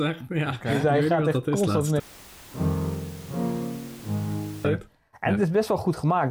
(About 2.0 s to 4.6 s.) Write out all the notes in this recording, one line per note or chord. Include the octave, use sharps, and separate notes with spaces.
F2 C3 D#3 G3
C#3 F3 A#3
G#2 D#3 G#3